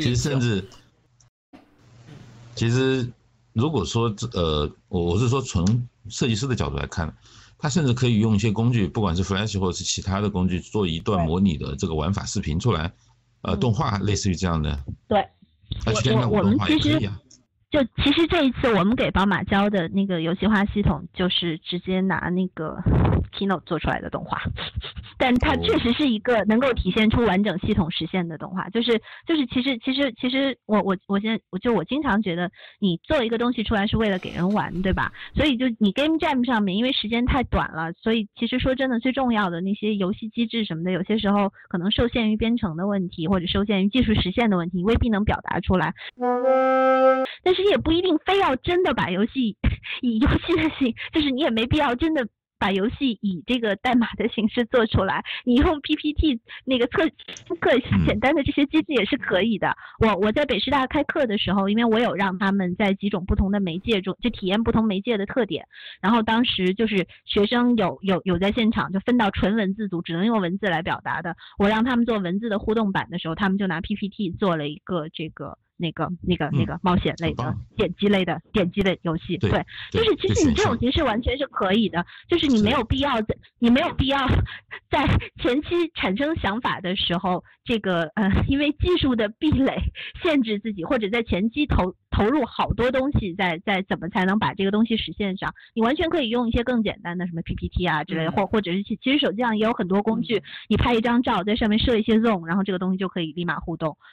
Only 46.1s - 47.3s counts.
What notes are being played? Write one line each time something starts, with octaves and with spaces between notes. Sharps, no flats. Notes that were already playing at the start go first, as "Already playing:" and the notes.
B3
C4